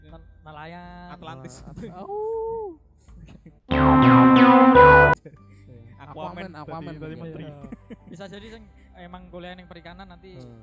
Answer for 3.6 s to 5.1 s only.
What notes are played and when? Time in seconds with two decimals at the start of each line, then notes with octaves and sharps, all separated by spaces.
3.71 D2 C4
4.02 B2
4.36 B3
4.75 D2 B4